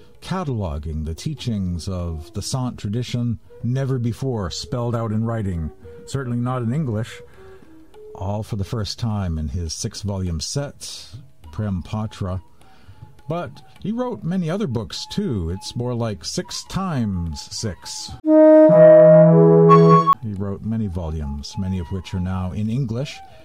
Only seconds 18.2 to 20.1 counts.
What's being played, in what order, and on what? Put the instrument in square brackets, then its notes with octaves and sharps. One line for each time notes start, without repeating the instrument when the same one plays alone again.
[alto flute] D#4
[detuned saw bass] E3 [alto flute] D#5
[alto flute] G#4
[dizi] C#6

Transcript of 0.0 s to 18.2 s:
cataloging the teachings of the Sant tradition never before spelled out in writing, certainly not in English, all for the first time in his six volume set, Prem Patra. But he wrote many other books too. It's more like six times six.